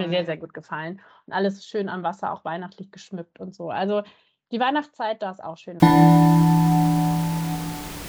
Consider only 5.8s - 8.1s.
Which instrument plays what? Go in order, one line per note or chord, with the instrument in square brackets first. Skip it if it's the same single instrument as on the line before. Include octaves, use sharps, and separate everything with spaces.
[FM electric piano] E3 D4 F#5 A5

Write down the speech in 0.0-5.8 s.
mir sehr, sehr gut gefallen. Und alles schön am Wasser, auch weihnachtlich geschmückt und so. Also die Weihnachtszeit, da ist auch schön.